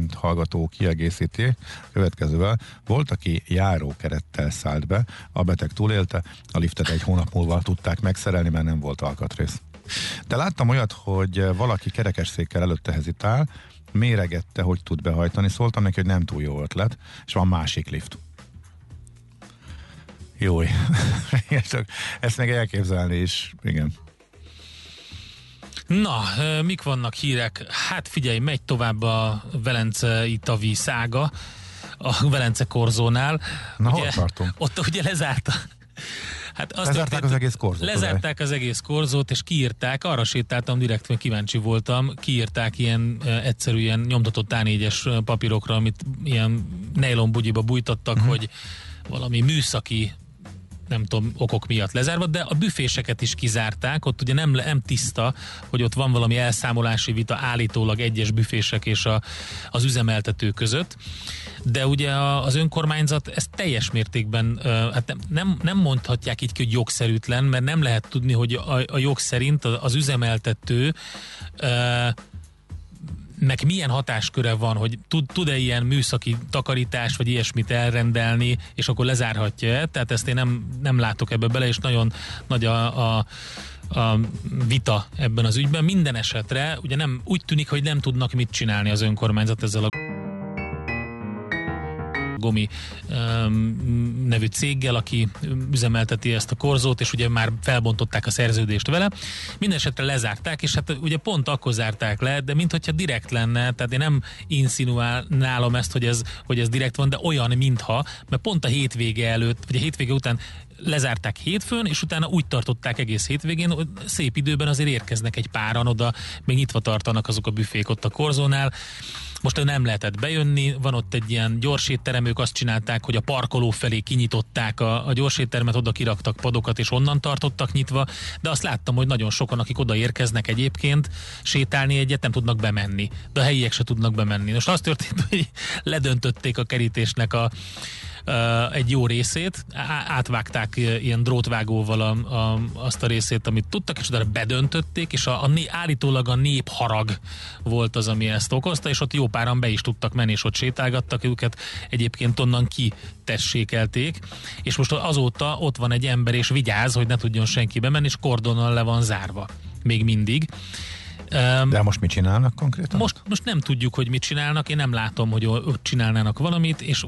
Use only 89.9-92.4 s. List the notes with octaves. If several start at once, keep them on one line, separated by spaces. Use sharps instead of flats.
D#3 B6 D#7
G2
G2
D#3
D#2 C#7 E7
D#2
A#2 B6 D#7
A#2
G#2
G#3
E3 A#6 C#7
D#2
D#3
D#2
C#3 A#6 C#7